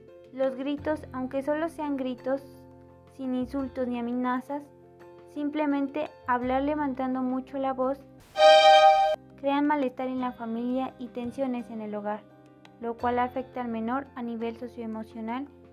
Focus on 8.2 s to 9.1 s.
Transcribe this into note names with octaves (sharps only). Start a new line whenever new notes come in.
D#5 G5